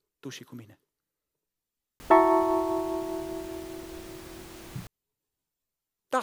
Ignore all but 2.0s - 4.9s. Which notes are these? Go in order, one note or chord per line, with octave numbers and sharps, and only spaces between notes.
E4 F#4 E5 A5 A#5 C#6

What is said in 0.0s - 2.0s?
tu și cu mine?